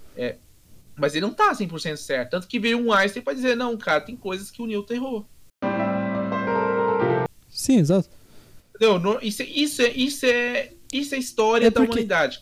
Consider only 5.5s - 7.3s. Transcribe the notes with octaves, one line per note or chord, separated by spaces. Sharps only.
A2 G3 C4 D5
E5
D5
C5
A#4
A4
A#4
A4
C3 F3 G4
A4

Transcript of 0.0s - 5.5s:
Mas ele não tá 100% certo. Tanto que veio um Einstein pra dizer, não, cara, tem coisas que o Newton errou.